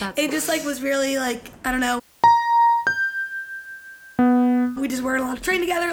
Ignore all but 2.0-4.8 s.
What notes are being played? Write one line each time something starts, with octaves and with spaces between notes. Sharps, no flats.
A#5
G6
B3